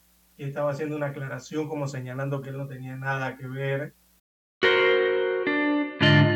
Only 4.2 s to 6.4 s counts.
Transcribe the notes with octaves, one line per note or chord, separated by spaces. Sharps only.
F#4 A#4 C5
D4
G#2 D3 D4 F4 D#5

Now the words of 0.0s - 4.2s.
estaba haciendo una aclaración como señalando que él no tenía nada que ver